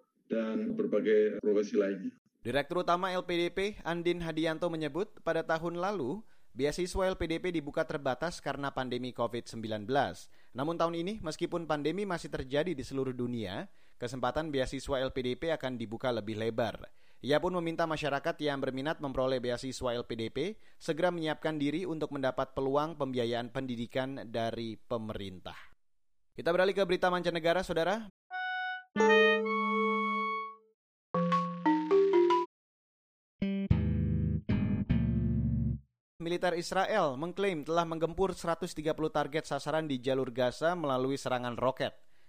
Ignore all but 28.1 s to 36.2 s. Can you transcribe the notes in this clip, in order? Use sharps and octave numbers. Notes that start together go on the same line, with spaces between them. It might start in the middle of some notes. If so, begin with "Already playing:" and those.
F#5
G#3 D4 A4
D#5
C#6
F3
C#6
D#4
G4
F4
B5
G3
D#2 G#2 C3 E3
D1 G2 B2 G#3
C#2 A#2 F3 A3